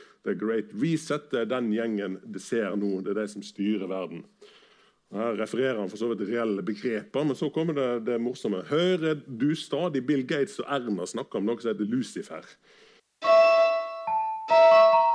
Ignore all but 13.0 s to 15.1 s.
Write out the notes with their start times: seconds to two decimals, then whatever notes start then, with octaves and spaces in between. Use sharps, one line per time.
13.24 E5 C#6
14.07 A5
14.50 E5 A#5
14.71 C#6
14.93 A#5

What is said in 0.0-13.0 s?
det er Great Reset. Det er den gjengen det ser nå. Det er de som styrer verden. Her refererer han for så vidt reelle begreper, men så kommer det, det morsomme. Hører du stadig Bill Gates og Erna snakke om noe som heter Lucifer?